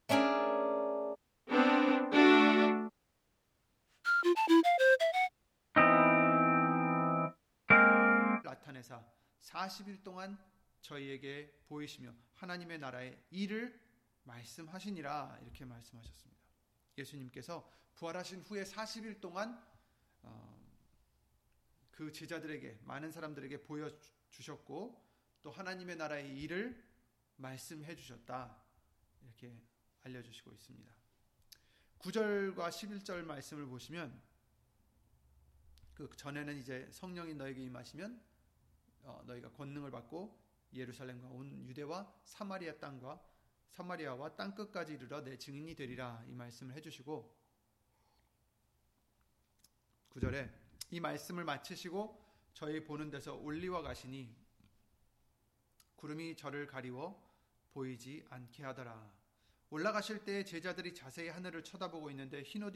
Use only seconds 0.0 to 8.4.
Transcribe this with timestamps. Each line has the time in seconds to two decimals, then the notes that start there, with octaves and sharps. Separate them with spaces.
0.09 A3 C#4 D4 G#4 A#4
1.52 B3 C4 D4
2.12 A3 D4 F#4 E5
4.05 F6
4.24 F4
4.36 A5
4.48 E4
4.64 F5
4.79 C5
5.00 E5
5.13 F#5
5.76 E3 B3 C4 D#4
7.70 G#3 A#3 C4 A#4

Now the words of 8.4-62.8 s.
나타내사 40일 동안 저희에게 보이시며 하나님의 나라의 일을 말씀하시니라 이렇게 말씀하셨습니다. 예수님께서 부활하신 후에 40일 동안 어, 그 제자들에게 많은 사람들에게 보여 주셨고 또 하나님의 나라의 일을 말씀해 주셨다. 이렇게 알려 주시고 있습니다. 9절과 11절 말씀을 보시면 그 전에는 이제 성령이 너에게 임하시면 어, 너희가 권능을 받고 예루살렘과 온 유대와 사마리아 땅과 사마리아와 땅 끝까지 이르러 내 증인이 되리라 이 말씀을 해주시고 9절에 이 말씀을 마치시고 저희 보는 데서 올리와 가시니 구름이 저를 가리워 보이지 않게 하더라. 올라가실 때 제자들이 자세히 하늘을 쳐다보고 있는데 흰옷